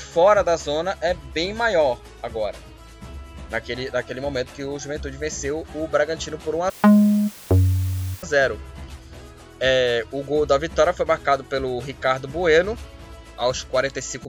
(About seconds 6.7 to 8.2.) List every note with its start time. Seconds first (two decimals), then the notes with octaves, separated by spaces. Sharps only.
6.84 G#3
7.51 F#2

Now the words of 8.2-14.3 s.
0 é, o gol da vitória foi marcado pelo Ricardo Bueno aos 45